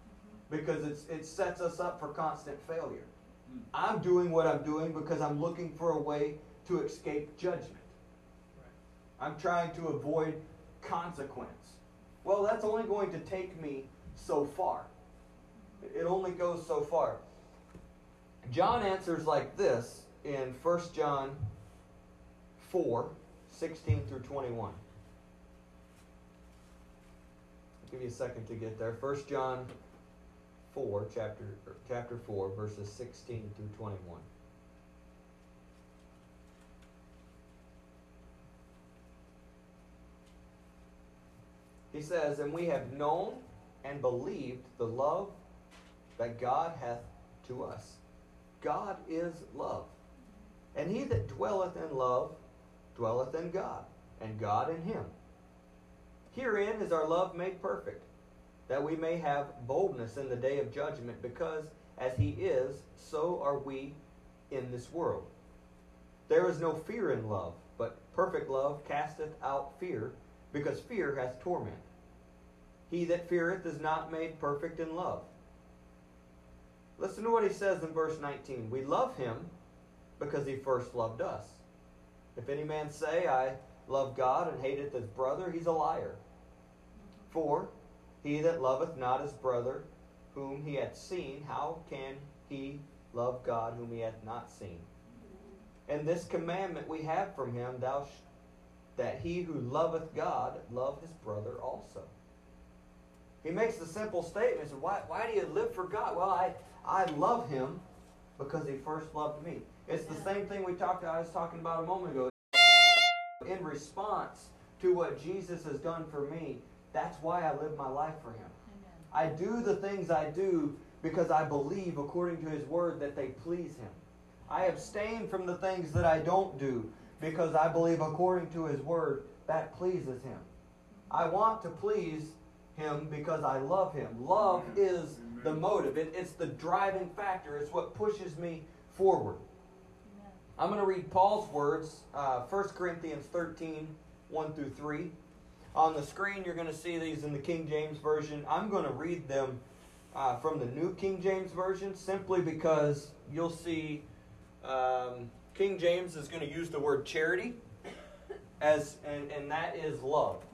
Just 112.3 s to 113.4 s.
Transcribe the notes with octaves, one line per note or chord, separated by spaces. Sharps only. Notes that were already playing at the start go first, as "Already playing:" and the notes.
F5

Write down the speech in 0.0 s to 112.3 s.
because it's, it sets us up for constant failure. Hmm. I'm doing what I'm doing because I'm looking for a way to escape judgment. I'm trying to avoid consequence. Well, that's only going to take me so far. It only goes so far. John answers like this in 1 John 4 16 through 21. I'll give you a second to get there. 1 John 4, chapter, er, chapter 4, verses 16 through 21. He says, And we have known and believed the love that God hath to us. God is love. And he that dwelleth in love dwelleth in God, and God in him. Herein is our love made perfect, that we may have boldness in the day of judgment, because as he is, so are we in this world. There is no fear in love, but perfect love casteth out fear, because fear hath torment. He that feareth is not made perfect in love. Listen to what he says in verse 19. We love him because he first loved us. If any man say, I love God and hateth his brother, he's a liar. For he that loveth not his brother whom he hath seen, how can he love God whom he hath not seen? And this commandment we have from him, thou sh- that he who loveth God love his brother also. He makes the simple statement, why, why do you live for God? Well, I, I love him because he first loved me. It's the same thing we talked I was talking about a moment ago.